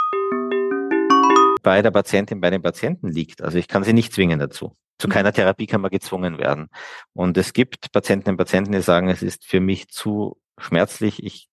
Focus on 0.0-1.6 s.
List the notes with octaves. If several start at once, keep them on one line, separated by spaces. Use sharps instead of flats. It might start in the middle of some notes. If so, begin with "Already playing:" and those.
Already playing: D#6
G4
B3
G4
C#4
E4 G4
C#4 C#6
B5
E4 G4
D#6